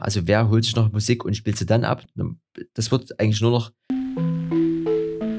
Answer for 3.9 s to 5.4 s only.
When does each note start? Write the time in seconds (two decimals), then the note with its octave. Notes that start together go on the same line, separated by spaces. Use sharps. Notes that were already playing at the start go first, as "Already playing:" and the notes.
Already playing: C4
4.17 E3
4.51 E4
4.86 A4
5.21 A3